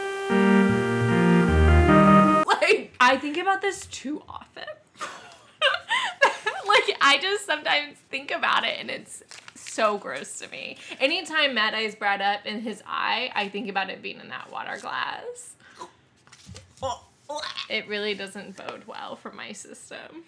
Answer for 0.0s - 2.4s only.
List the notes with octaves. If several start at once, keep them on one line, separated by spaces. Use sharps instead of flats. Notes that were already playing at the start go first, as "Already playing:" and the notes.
Already playing: G4
G3 A#3
A#2
F3 A#3
D#2 G4
F4
D#3 G3 D#4
D#4
D#4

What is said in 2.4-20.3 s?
Like I think about this too often. like I just sometimes think about it and it's so gross to me. Anytime Mad Eye is brought up in his eye, I think about it being in that water glass. It really doesn't bode well for my system.